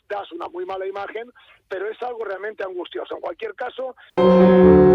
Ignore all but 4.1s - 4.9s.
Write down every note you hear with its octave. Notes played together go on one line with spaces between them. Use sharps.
F#3 C5
F#3
D2